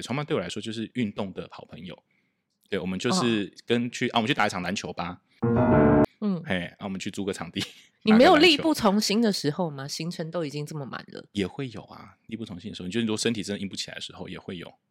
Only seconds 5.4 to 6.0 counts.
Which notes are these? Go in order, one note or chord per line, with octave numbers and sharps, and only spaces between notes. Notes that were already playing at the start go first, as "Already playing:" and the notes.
A#2
B1 B2
D2 D3